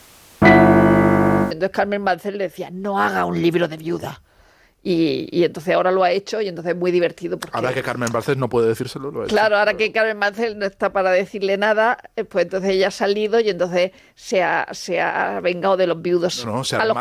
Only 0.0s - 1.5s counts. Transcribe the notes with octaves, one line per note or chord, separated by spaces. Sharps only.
G1 E4 F#5 B6